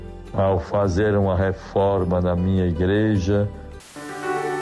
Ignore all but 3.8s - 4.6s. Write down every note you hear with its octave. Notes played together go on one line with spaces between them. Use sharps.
D3
G4
D3 F#4
A4